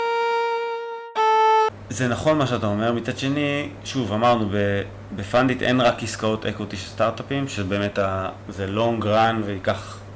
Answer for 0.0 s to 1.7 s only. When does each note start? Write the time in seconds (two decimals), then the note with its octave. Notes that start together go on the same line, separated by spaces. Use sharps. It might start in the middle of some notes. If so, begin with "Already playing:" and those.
Already playing: A#4
1.16 A4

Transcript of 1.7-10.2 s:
זה נכון מה שאתה אומר, מצד שני, שוב, אמרנו, ב- בפנדיט אין רק עסקאות אקוטי של סטארט-אפים, שבאמת ה- זה לונג רן וייקח